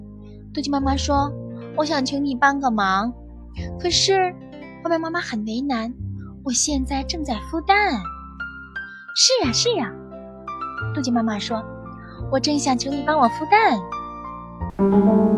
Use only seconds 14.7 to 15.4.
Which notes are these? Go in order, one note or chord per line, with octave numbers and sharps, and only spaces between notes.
G3
G#3
A3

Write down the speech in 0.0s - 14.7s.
杜鹃妈妈说：“我想请你帮个忙。”可是，画眉妈妈很为难：“我现在正在孵蛋。”“是呀，是呀。”杜鹃妈妈说：“我正想求你帮我孵蛋。”